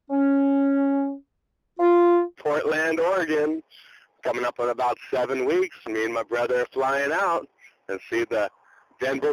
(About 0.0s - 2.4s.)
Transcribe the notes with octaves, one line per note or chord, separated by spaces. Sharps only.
C#4
F4